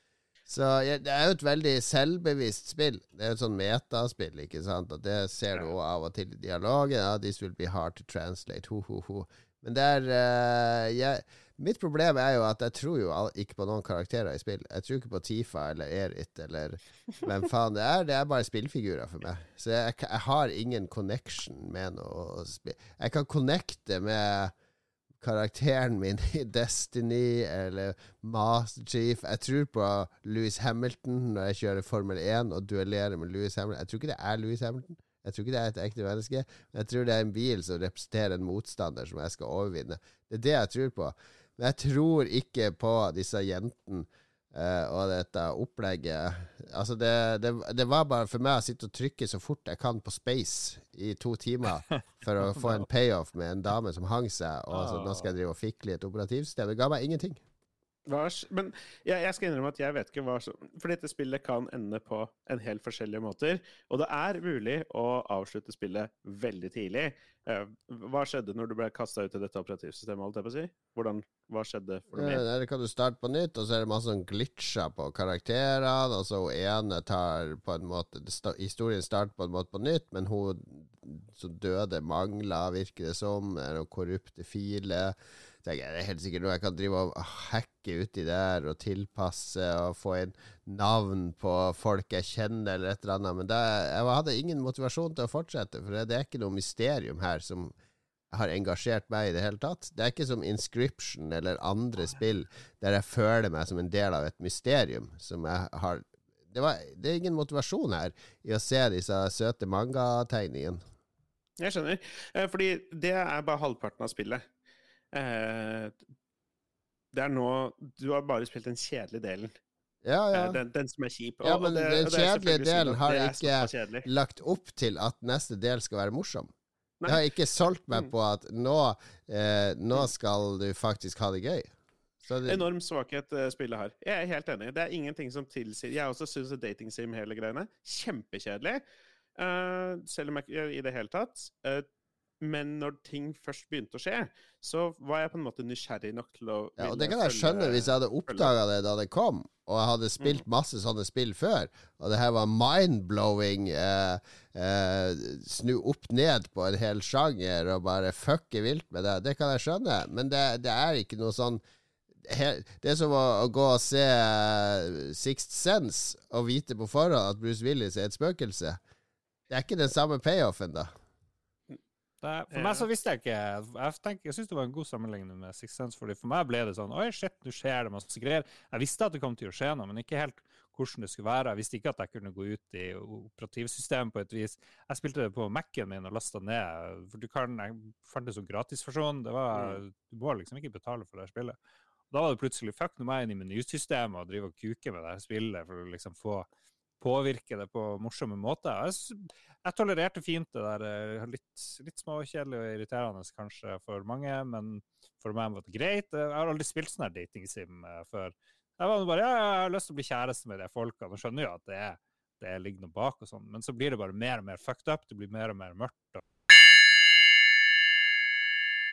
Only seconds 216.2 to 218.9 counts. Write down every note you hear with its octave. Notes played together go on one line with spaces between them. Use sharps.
G#6 A6 C7 C#7 F7 F#7